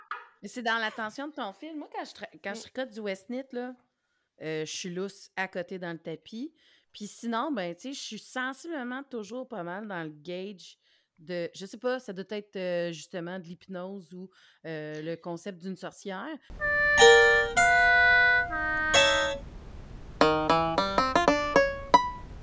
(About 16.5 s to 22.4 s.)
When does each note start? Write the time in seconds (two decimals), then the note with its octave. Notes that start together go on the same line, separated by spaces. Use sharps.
16.62 D5
16.98 A#4 G5 A#5
17.57 B4 F5
18.51 D#4
18.94 C#5 E5 A5
20.21 D#3
20.50 E3
20.78 G3
20.98 C4
21.15 F4
21.28 D4
21.56 C#5
21.94 B5